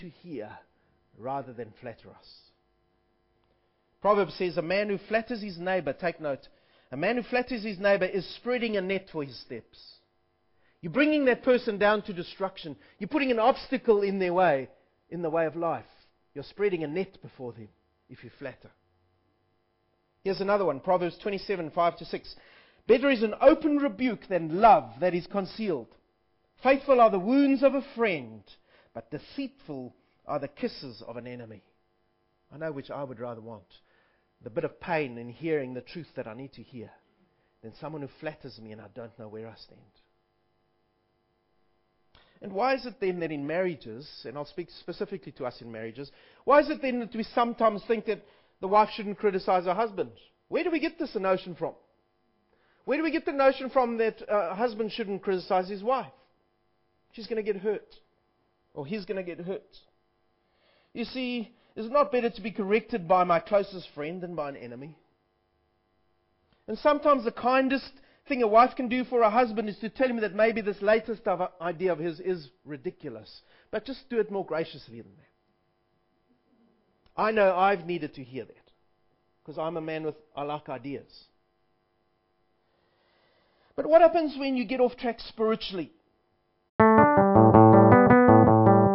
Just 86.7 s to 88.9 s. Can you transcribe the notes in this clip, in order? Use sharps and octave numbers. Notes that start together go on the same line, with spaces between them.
A3
D4
G3
A2
A2
G3
B3
B3
A2
A2
G3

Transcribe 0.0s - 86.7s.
to hear rather than flatter us. Proverbs says, A man who flatters his neighbor, take note, a man who flatters his neighbor is spreading a net for his steps. You're bringing that person down to destruction. You're putting an obstacle in their way, in the way of life. You're spreading a net before them if you flatter. Here's another one Proverbs 27 5 to 6. Better is an open rebuke than love that is concealed. Faithful are the wounds of a friend, but deceitful are the kisses of an enemy. I know which I would rather want. The bit of pain in hearing the truth that I need to hear than someone who flatters me and I don't know where I stand. And why is it then that in marriages, and I'll speak specifically to us in marriages, why is it then that we sometimes think that the wife shouldn't criticize her husband? Where do we get this notion from? Where do we get the notion from that a husband shouldn't criticize his wife? She's going to get hurt. Or he's going to get hurt. You see, is it not better to be corrected by my closest friend than by an enemy? And sometimes the kindest thing a wife can do for a husband is to tell him that maybe this latest idea of his is ridiculous. But just do it more graciously than that. I know I've needed to hear that. Because I'm a man with, I like ideas. But what happens when you get off track spiritually?